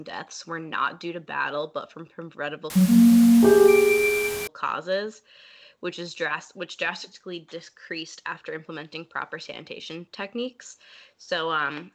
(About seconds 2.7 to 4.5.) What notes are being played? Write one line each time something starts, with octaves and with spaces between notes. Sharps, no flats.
F#3
A#3
G4 G#4
D7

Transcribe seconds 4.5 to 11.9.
causes, which is drast- which drastically decreased after implementing proper sanitation techniques. So, um,